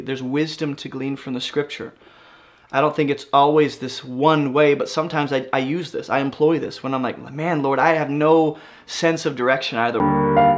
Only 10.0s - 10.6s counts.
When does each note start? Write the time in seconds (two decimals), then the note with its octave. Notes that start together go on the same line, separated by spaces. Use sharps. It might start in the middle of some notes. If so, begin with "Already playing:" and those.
Already playing: D#2 D3 G3 A#3
10.37 F5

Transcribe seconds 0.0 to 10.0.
There's wisdom to glean from the scripture. I don't think it's always this one way, but sometimes I, I use this. I employ this when I'm like, man, Lord, I have no sense of direction either